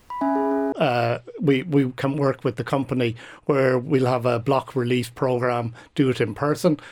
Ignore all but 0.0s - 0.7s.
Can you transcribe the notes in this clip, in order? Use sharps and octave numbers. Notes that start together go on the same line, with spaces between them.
B5
C#4 E5 G#5
G#4
C#4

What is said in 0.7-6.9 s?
Uh, we we can work with the company where we'll have a block release program. Do it in person.